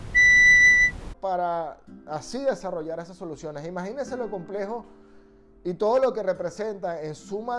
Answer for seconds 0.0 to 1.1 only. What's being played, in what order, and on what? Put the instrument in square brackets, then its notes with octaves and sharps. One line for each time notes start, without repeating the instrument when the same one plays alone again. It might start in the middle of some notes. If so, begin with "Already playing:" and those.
[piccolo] B6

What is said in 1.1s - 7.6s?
para así desarrollar esas soluciones. Imagínense lo complejo y todo lo que representa en suma